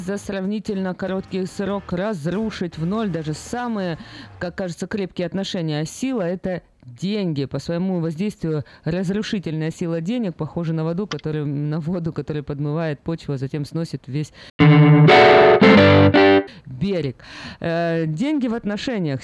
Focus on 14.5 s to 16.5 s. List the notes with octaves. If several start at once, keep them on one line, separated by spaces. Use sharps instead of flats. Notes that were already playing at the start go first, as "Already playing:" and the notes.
D3 D#3
F#4 G#4 A4 D5 E5 F#5
G3 G#3 C4 A4 C5
G2 D3 D4 B4 D5
D4 F#4 G4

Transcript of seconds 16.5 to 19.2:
берег. Э, деньги в отношениях.